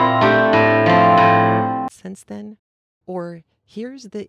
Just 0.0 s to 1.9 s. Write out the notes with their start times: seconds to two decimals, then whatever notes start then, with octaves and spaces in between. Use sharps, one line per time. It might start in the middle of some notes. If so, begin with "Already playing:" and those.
Already playing: A#2 C4 E4
0.21 A3 D4 G4
0.53 A2
0.86 F3 C4
1.17 A2